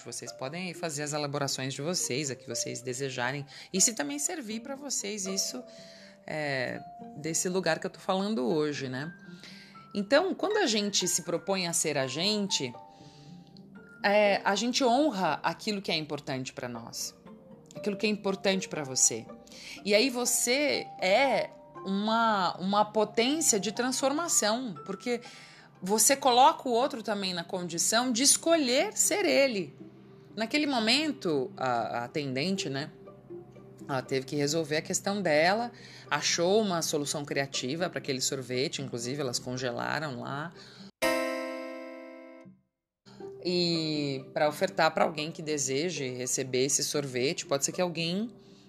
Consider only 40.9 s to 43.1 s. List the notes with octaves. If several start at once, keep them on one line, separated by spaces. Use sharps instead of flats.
C4 D#4 E4 A#5 B5